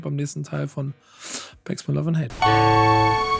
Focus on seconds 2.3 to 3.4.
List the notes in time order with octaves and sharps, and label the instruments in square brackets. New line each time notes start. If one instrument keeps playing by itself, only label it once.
[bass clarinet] A2 [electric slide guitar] A4 F#5 [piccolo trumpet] A5 [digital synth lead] C#6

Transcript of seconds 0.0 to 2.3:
beim nächsten Teil von Backspin Love and Hate.